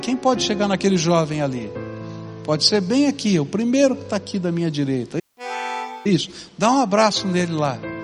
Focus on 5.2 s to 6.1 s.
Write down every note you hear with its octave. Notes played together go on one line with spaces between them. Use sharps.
B3 G4 A4